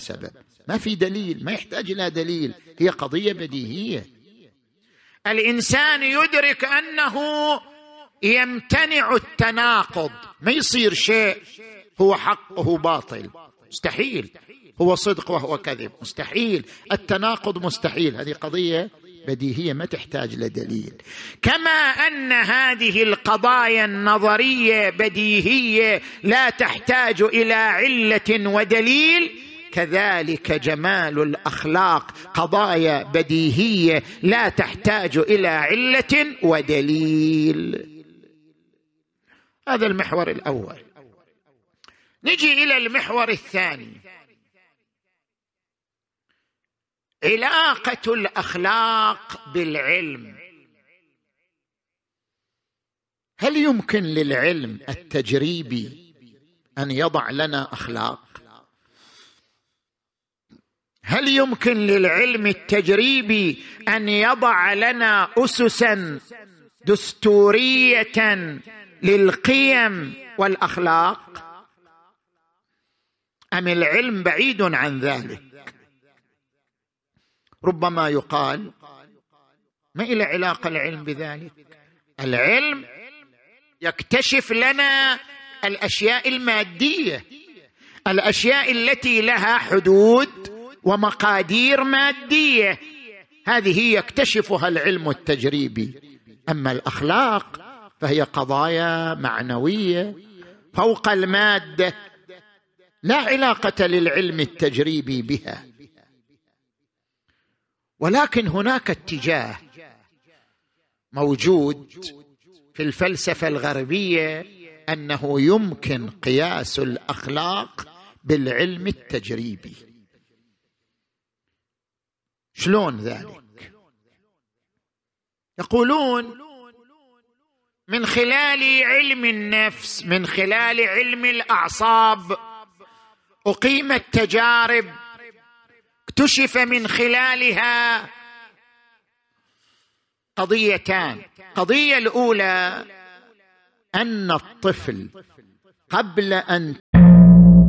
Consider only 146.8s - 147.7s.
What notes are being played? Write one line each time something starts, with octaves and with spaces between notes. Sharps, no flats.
A#1 F3 F#3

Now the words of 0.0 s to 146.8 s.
سبب. ما في دليل ما يحتاج إلى دليل. هي قضية بديهية. الإنسان يدرك أنه يمتنع التناقض. ما يصير شيء هو حق وهو باطل. مستحيل. هو صدق وهو كذب. مستحيل. التناقض مستحيل. هذه قضية بديهية ما تحتاج لدليل كما أن هذه القضايا النظرية بديهية لا تحتاج إلى علة ودليل. كذلك جمال الأخلاق قضايا بديهية لا تحتاج إلى علة ودليل. هذا المحور الأول. نجي إلى المحور الثاني. علاقة الأخلاق بالعلم. هل يمكن للعلم التجريبي أن يضع لنا أخلاق؟ هل يمكن للعلم التجريبي أن يضع لنا اسسا دستورية للقيم والأخلاق؟ أم العلم بعيد عن ذلك؟ ربما يقال ما إلى علاقة العلم بذلك؟ العلم يكتشف لنا الأشياء المادية الأشياء التي لها حدود ومقادير مادية. هذه يكتشفها العلم التجريبي. أما الأخلاق فهي قضايا معنوية فوق المادة. لا علاقة للعلم التجريبي بها. ولكن هناك اتجاه موجود في الفلسفة الغربية أنه يمكن قياس الأخلاق بالعلم التجريبي. شلون ذلك؟ يقولون من خلال علم النفس من خلال علم الأعصاب أقيمت تجارب اكتشف من خلالها قضيتان. القضية الأولى أن الطفل قبل أن